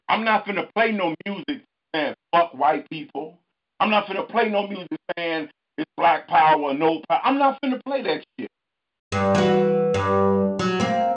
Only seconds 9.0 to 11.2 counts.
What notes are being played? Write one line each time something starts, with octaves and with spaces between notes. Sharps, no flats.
G2
E3 F#4
G2
F#3
A#3 C4